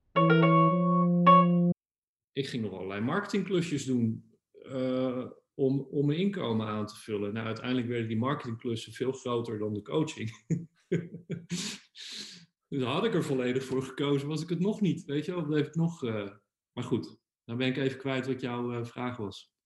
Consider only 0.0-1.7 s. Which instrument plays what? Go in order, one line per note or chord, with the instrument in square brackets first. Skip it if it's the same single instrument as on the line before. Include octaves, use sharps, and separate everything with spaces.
[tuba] E3 [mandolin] C#5
[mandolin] A#4
C#5
[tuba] F3
[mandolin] C#5